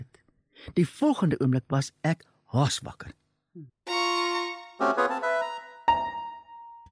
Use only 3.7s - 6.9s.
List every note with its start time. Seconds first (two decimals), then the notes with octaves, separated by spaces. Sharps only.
3.88 F4 A#5 C#6
4.80 A3 C4 C#4 F#4 G4
4.97 B3 F4 G#4 B4 C#5
5.10 C4 A5
5.22 B4 E5
5.41 A#5
5.88 A#5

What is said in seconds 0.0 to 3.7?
het. Die volgende oomblik was ek haaswakker.